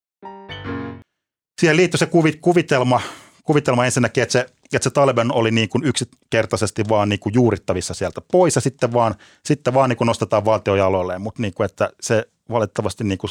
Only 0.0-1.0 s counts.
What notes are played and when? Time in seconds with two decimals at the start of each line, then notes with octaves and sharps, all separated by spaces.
0.22 G3 A#5
0.49 G1 A6 C#7 F#7 G7
0.64 F#2 A#2 C#3 A#3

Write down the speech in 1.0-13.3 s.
siihen liittyy se kuvitelma, kuvitelma ensinnäkin, että se, että se Taliban oli niin kuin yksinkertaisesti vaan niin kuin juurittavissa sieltä pois ja sitten vaan, sitten vaan niin kuin nostetaan valtio jaloilleen, mutta niin kuin, että se valitettavasti niin kuin